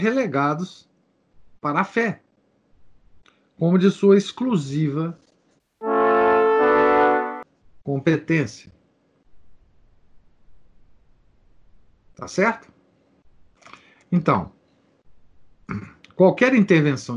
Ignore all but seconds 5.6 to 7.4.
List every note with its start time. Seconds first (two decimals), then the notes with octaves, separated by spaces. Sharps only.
5.84 A3 C#4 F4 A4
6.59 B3 D4 F#4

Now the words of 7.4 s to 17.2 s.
competência. Tá certo? Então, qualquer intervenção